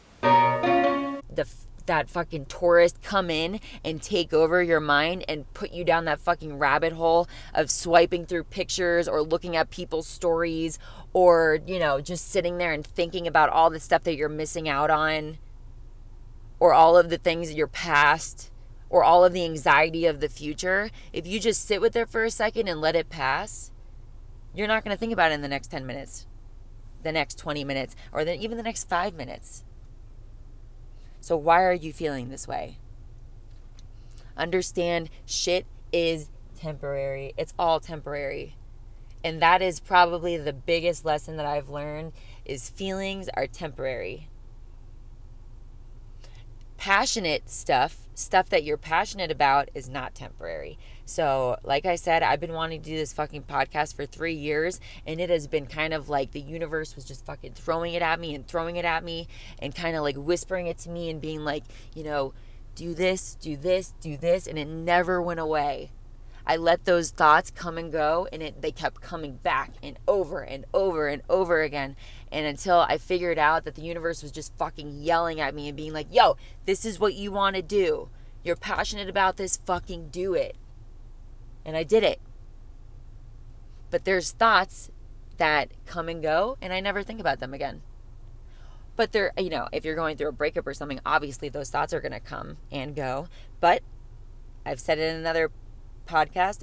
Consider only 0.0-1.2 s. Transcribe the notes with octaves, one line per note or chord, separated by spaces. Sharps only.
B2 A#4 C#5
C#4 F4
C#4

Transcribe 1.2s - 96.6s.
the that fucking tourist come in and take over your mind and put you down that fucking rabbit hole of swiping through pictures or looking at people's stories or, you know, just sitting there and thinking about all the stuff that you're missing out on or all of the things of your past or all of the anxiety of the future. If you just sit with it for a second and let it pass, you're not going to think about it in the next 10 minutes, the next 20 minutes, or even the next five minutes. So, why are you feeling this way? Understand shit is temporary, it's all temporary. And that is probably the biggest lesson that I've learned is feelings are temporary passionate stuff, stuff that you're passionate about, is not temporary. So, like I said, I've been wanting to do this fucking podcast for three years, and it has been kind of like the universe was just fucking throwing it at me and throwing it at me, and kind of like whispering it to me and being like, you know, do this, do this, do this, and it never went away. I let those thoughts come and go, and it, they kept coming back and over and over and over again. And until I figured out that the universe was just fucking yelling at me and being like, yo, this is what you want to do. You're passionate about this, fucking do it. And I did it. But there's thoughts that come and go, and I never think about them again. But they're, you know, if you're going through a breakup or something, obviously those thoughts are going to come and go. But I've said it in another podcast